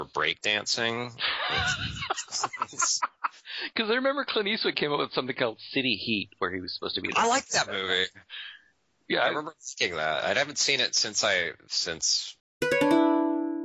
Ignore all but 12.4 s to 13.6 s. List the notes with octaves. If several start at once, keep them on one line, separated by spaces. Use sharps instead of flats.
B4
C#5
D4
E4